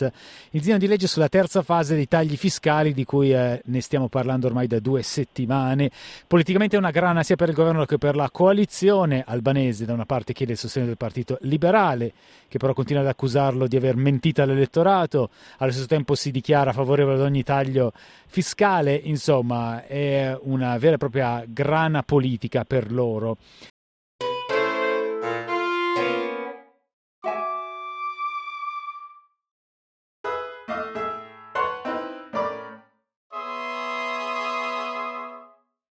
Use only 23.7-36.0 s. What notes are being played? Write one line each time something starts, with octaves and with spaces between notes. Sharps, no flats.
B4
A3 C#4 E4 C5
A#2
F4
A#3 B3 C#4
F#4 E5 G#5 D6
G#4 B4 E5 D#6
A3 D#5 F5 D6 D#6
A2 G#4 E5
B4 C#5 F#5 A5 C6 C#6
C4 D#4 E4 B4
A2 C#4 A#4 D5 B5 D6
B3 G#4 C#5 E5 C6 D#6